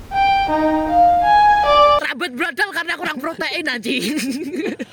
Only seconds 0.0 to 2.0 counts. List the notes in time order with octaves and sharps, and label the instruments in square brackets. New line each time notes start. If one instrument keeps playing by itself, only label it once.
[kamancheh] G5
D#4
F5
G#5
D5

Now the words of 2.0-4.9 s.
Rambut brodol karena kurang protein anjing.